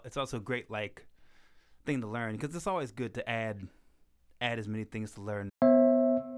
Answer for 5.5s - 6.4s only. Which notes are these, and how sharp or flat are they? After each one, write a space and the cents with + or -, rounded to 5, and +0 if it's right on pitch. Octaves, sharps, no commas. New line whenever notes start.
B3 +20 C5 +45 E5 +0